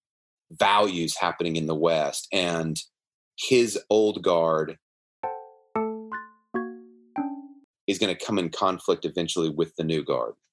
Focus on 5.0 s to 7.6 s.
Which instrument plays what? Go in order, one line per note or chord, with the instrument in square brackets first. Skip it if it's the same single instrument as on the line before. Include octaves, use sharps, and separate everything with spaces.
[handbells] A4 C5 F#5 G5 A5
A3 A4 A5 D6 C#7
C6 F#6 A6
A#3 F#4 G#6
C#4 D4 G5